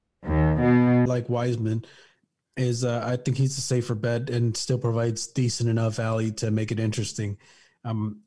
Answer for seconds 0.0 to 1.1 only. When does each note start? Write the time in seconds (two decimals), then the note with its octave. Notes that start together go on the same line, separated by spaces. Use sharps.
0.25 D#2
0.60 B2